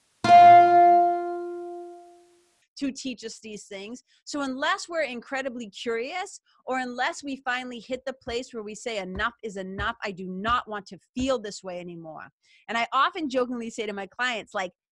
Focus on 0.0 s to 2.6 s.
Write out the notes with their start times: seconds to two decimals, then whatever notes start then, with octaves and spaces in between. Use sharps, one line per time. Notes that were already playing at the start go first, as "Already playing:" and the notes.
0.24 F4 F5